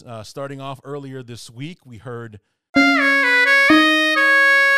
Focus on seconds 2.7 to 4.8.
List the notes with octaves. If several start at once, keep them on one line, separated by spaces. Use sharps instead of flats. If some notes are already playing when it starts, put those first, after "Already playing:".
C#4 F5
C#5
B4
C#5
D#4 D#5
C#5